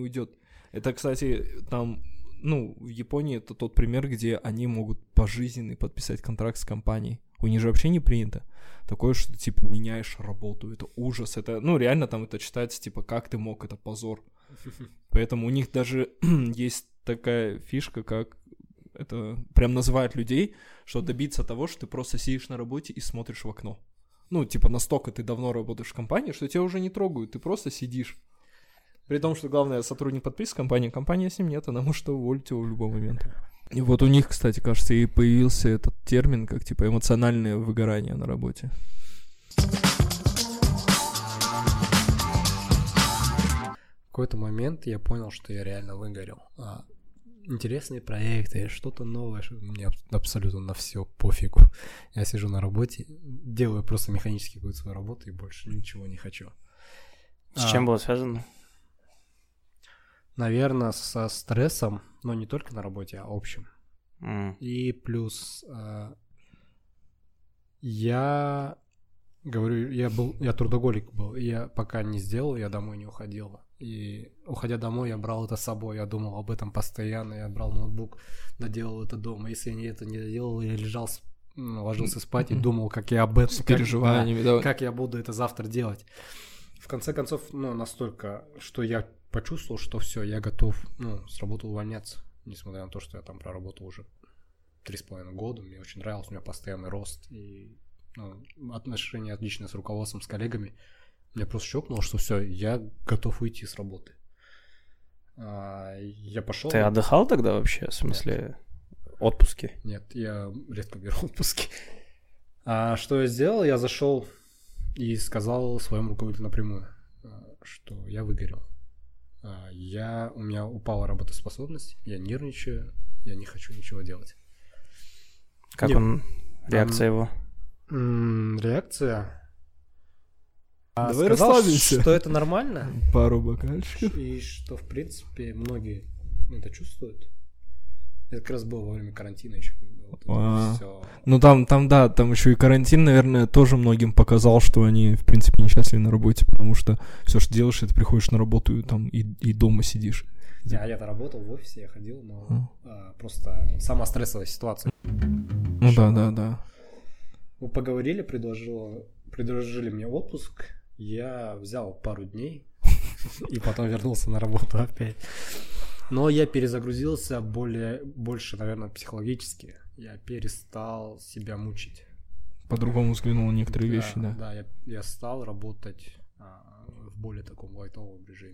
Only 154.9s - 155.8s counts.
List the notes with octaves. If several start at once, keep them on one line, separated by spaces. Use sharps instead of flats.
G#1 A2
D2 G#3
F2
D2 G#2
F2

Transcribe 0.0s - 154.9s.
уйдет. Это, кстати, там, ну, в Японии это тот пример, где они могут пожизненный подписать контракт с компанией. У них же вообще не принято. Такое, что ты, типа, меняешь работу. Это ужас. Это, ну, реально там это читается, типа, как ты мог, это позор. Поэтому у них даже есть такая фишка, как это прям называют людей, что добиться того, что ты просто сидишь на работе и смотришь в окно. Ну, типа, настолько ты давно работаешь в компании, что тебя уже не трогают, ты просто сидишь. При том, что главное, сотрудник подписан компании, компания с ним нет, она может уволить его в любой момент. И вот у них, кстати, кажется, и появился этот термин, как типа эмоциональное выгорание на работе. В какой-то момент я понял, что я реально выгорел. А, интересные проекты, что-то новое, что мне аб- абсолютно на все пофигу. Я сижу на работе, делаю просто механически какую-то свою работу и больше ничего не хочу. С А, чем было связано? Наверное, со стрессом, но не только на работе, а общем. М, И плюс а, я говорю, я был, я трудоголик был, я пока не сделал, я домой не уходил. И уходя домой, я брал это с собой, я думал об этом постоянно, я брал ноутбук, доделал это дома. Если я не это не доделал, я лежал, ложился спать и думал, как я об этом, С как- да, как я буду это завтра делать. В конце концов, ну, настолько, что я почувствовал, что все, я готов, ну, с работы увольняться, несмотря на то, что я там проработал уже три с половиной года, мне очень нравилось, у меня постоянный рост и ну, отношения отличные с руководством, с коллегами. Меня просто щелкнуло, что все, я готов уйти с работы. А, я пошел. Ты отдыхал тогда вообще? В смысле, отпуски? Нет, я редко беру отпуски. А что я сделал? Я зашел и сказал своему руководителю напрямую, а, что я выгорел. А, я, у меня упала работоспособность, я нервничаю, я не хочу ничего делать. Как Нет. он, реакция его? М, Реакция? А, Давай сказал, расслабимся. что это нормально, Пару бокальчиков. и что, в принципе, многие это чувствуют. Это как раз было во время карантина еще, вот А. все. Ну там, там, да, там еще и карантин, наверное, тоже многим показал, что они, в принципе, несчастливы на работе, потому что все, что делаешь, это приходишь на работу и там и, и дома сидишь. Я, я-то работал в офисе, я ходил, но а, просто сама стрессовая ситуация.